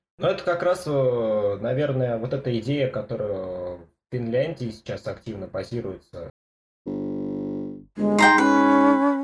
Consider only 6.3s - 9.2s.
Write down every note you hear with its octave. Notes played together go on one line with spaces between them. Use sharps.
G1
G1 G#3
G#2 G5 A#5 C6
C#4 B4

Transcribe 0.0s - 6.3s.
Ну, это как раз, э, наверное, вот эта идея, которая в Финляндии сейчас активно базируется,